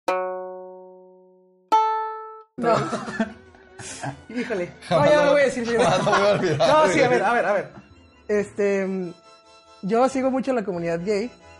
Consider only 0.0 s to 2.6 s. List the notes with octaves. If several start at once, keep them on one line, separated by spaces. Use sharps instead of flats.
F#3
A4